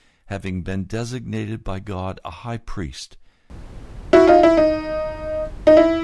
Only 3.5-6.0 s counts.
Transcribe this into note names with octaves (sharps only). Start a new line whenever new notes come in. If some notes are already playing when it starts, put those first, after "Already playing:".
E4 F#4
D#4 F4
E4
D#4
D#4
E4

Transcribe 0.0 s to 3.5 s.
having been designated by God a high priest